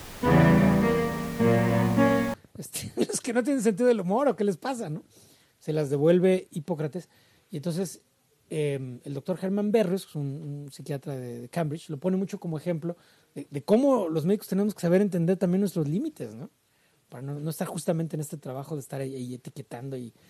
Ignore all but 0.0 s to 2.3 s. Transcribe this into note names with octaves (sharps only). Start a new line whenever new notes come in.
E2 C#3 E3 G3 B3
A#3
A#2 F#3 A#3
B3
A#3 C#4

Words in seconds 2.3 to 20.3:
este, los que no tienen sentido del humor o qué les pasa, ¿no? Se las devuelve Hipócrates. Y entonces eh, el doctor Herman Berrios, un, un psiquiatra de, de Cambridge, lo pone mucho como ejemplo de, de cómo los médicos tenemos que saber entender también nuestros límites, ¿no? Para no, no estar justamente en este trabajo de estar ahí, ahí etiquetando y,